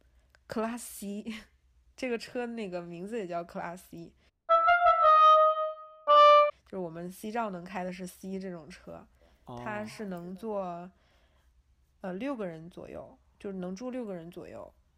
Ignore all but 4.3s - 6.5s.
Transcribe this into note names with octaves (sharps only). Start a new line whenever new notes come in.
E5
F5
E5
D#5
D5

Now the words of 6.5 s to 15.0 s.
就是我们 C 照能开的是 C 这种车，它哦，是能坐，呃，六个人左右，就是能住六个人左右，